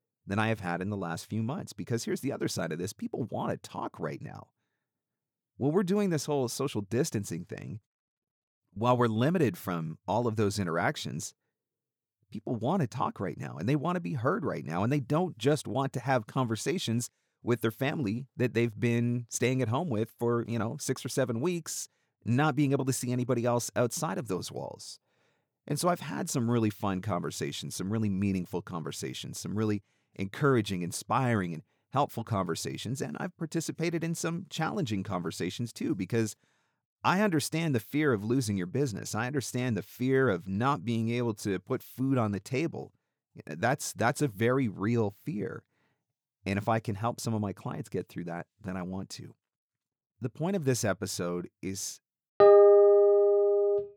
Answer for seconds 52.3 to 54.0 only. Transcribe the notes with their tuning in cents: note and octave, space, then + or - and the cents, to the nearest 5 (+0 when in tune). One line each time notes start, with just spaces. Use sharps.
G#4 -45 D#5 -20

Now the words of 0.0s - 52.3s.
than I have had in the last few months. Because here's the other side of this people want to talk right now. Well, we're doing this whole social distancing thing while we're limited from all of those interactions, people want to talk right now and they want to be heard right now. And they don't just want to have conversations with their family that they've been staying at home with for, you know, six or seven weeks, not being able to see anybody else outside of those walls. And so I've had some really fun conversations, some really meaningful conversations, some really encouraging, inspiring, and helpful conversations. And I've participated in some challenging conversations too, because I understand the fear of losing your business. I understand the fear of not being able to put food on the table. That's that's a very real fear. And if I can help some of my clients get through that, then I want to. The point of this episode is